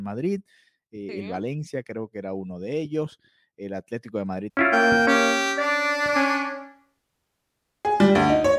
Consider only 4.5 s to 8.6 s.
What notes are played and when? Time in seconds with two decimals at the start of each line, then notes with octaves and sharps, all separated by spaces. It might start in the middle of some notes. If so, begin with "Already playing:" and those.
4.57 C#4 E4 F4
4.73 A#3 G5
5.07 C#4 G4
5.58 D4 D5
6.15 C#4
7.85 G#4
8.00 G3
8.15 D2
8.29 D#4
8.44 C#5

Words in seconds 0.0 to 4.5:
Madrid, eh, el. Valencia creo que era uno de ellos, el Atlético de Madrid